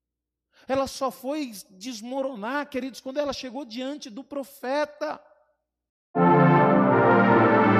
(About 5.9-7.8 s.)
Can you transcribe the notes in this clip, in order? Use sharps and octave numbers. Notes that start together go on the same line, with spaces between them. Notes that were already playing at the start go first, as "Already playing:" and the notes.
D3 F3 C4 F4 A4
C3 G3 D4
A#2 G3 C4 F4 A#4
A2 G3 D4 A4